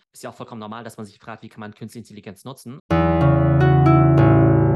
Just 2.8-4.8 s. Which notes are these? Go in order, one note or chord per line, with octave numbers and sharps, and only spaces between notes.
E2
C#3
F#4
E4
A1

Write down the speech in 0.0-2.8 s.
Ist ja auch vollkommen normal, dass man sich fragt, wie kann man künstliche Intelligenz nutzen,